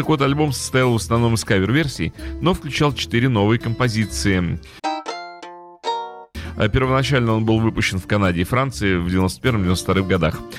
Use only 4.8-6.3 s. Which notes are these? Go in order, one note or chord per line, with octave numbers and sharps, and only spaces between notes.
D#4 E4 G5
F3 A4 F5
F3
B2 F#3 A#4 A#5